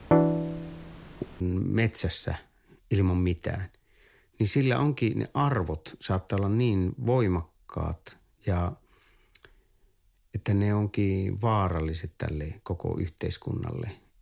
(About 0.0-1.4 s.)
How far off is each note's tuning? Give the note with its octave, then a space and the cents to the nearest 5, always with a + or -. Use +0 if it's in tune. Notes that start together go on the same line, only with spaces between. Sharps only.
E3 +0 D4 +0 F#4 +0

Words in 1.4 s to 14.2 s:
metsässä ilman mitään– niin sillä onkin ne arvot saattaa olla niin voimakkaat ja että ne onkin vaaralliset tälle koko yhteiskunnalle.